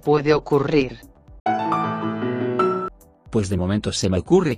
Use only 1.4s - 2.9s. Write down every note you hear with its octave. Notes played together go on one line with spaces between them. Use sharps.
A2 F#5
A5
E3
D6
A2
A2
B2
B2
F#3 E6